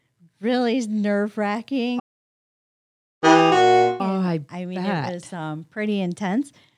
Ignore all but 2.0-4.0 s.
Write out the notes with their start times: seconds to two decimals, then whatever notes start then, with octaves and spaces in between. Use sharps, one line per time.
3.24 E3 G4 D#6
3.52 A#2 F#4